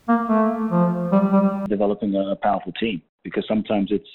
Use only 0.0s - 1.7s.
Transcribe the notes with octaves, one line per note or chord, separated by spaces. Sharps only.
A#3
A3
F3
G3
G3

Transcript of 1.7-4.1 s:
developing a, a powerful team? Because sometimes it's